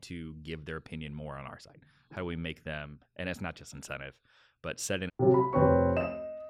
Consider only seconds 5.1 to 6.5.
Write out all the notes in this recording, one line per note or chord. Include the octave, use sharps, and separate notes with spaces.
C3 F#3
B5
F1 C4 B4 C#5 C#6
D#5 E7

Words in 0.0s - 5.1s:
to give their opinion more on our site? How do we make them? And it's not just incentive, but setting